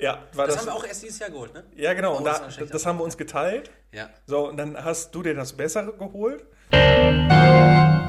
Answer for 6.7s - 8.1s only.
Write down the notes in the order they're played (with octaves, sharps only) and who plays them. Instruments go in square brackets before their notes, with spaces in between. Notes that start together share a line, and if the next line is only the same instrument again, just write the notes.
[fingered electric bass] C#2 F#2 C#3 [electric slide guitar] D4 A#4 C5
[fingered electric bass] D#2 B3
[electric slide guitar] F#2 [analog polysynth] A#2 C5 F5 [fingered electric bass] D#3 [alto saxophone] F#5